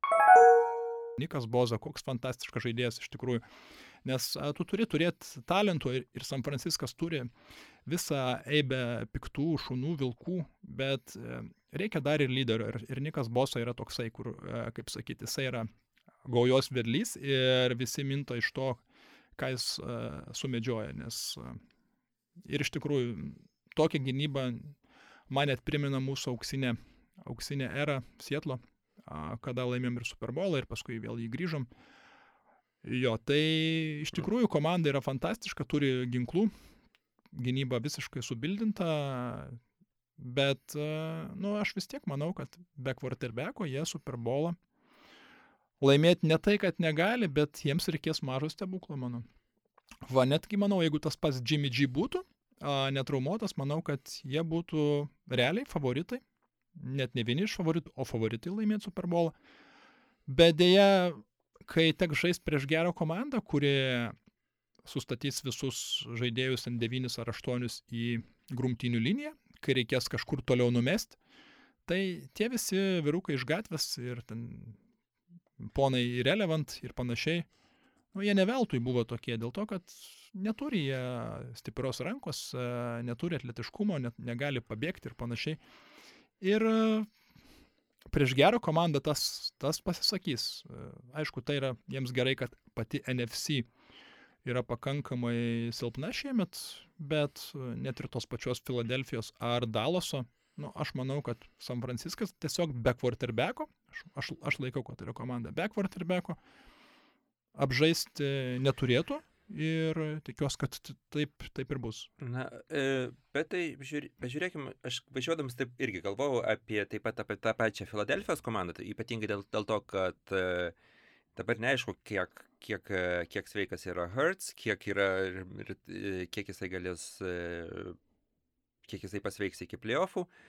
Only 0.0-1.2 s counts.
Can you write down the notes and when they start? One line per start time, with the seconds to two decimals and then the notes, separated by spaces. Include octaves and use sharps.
0.04 C#6
0.12 E5
0.20 G#5
0.28 F#5
0.36 A#4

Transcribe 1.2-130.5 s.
Nikas Boza, koks fantastiškas žaidėjas iš tikrųjų. Nes tu turi turėti talento ir, ir San Franciskas turi visą eibę piktų šunų, vilkų, bet e, reikia dar ir lyderio. Ir, ir Nikas Boso yra toksai, kur, e, kaip sakyti, jisai yra gaujos vedlys ir visi minta iš to, ką jis uh, sumedžioja, nes uh, ir iš tikrųjų tokia gynyba man net primena mūsų auksinę, auksinę erą Sietlo, uh, kada laimėm ir Super Bowl ir paskui vėl jį grįžom. Jo, tai iš tikrųjų komanda yra fantastiška, turi ginklų, gynyba visiškai subildinta, bet, nu, aš vis tiek manau, kad be quarterbacko jie Super Bowlą laimėti ne tai, kad negali, bet jiems reikės mažo stebuklo, manau. Va, netgi manau, jeigu tas pats Jimmy G būtų, netraumuotas, manau, kad jie būtų realiai favoritai. Net ne vieni iš favoritų, o favoritai laimėti Super Bowl. Bet dėja, kai tek žais prieš gerą komandą, kuri sustatys visus žaidėjus ant 9 ar 8 į grumtinių liniją, kai reikės kažkur toliau numesti, tai tie visi vyrukai iš gatvės ir ten ponai Irrelevant ir panašiai, nu, jie neveltui buvo tokie, dėl to, kad neturi jie stiprios rankos, neturi atletiškumo, net negali pabėgti ir panašiai. Ir prieš gerą komandą tas, tas pasisakys. E, aišku, tai yra jiems gerai, kad pati NFC yra pakankamai silpna šiemet, bet net ir tos pačios Filadelfijos ar Dalaso nu, aš manau, kad San Franciskas tiesiog be quarterbacko, aš, aš, aš laikau, kad tai yra komanda be quarterbacko, apžaisti neturėtų ir tikiuosi, kad taip, taip ir bus. Na, e, bet tai, žiūrė, pažiūrėkime, aš važiuodamas taip irgi galvojau apie taip pat apie tą pačią Filadelfijos komandą, tai ypatingai dėl, dėl to, kad e, dabar neaišku, kiek, kiek, kiek sveikas yra Hertz, kiek, yra, kiek jisai galės kiek jisai pasveiks iki playoffų.